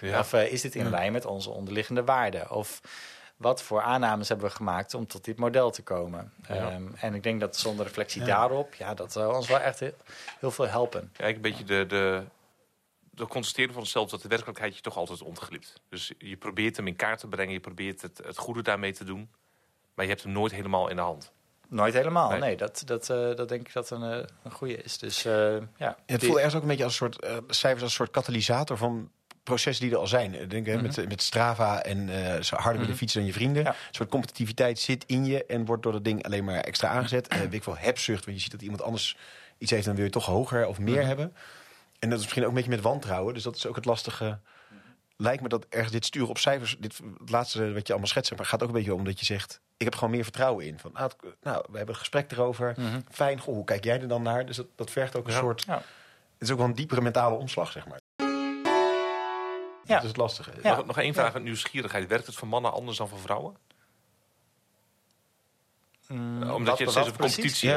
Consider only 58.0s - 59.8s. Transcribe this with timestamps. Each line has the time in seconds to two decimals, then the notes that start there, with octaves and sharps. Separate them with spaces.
58.19 C#4 G#4
58.65 E4 F#4 D5 A5